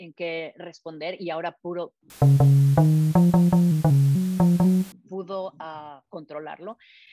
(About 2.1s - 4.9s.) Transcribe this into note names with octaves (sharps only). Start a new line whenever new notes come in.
C#3
C#3
D#3
F3
F3
F3
D#3
D#3
C#3
F#3
F3
F3
F#3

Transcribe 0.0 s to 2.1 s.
en qué responder y ahora puro,